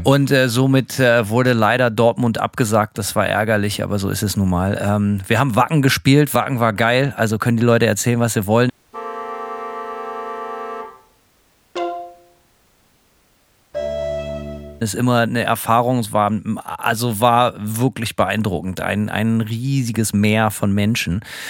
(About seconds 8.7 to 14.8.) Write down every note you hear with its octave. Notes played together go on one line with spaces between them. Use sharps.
A#3 C4 G4 A4
F4 C5 F5
D2 D5 E5